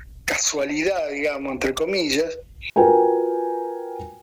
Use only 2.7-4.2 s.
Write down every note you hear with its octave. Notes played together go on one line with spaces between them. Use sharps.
F4 F#4 A#4 B4 G5 G#5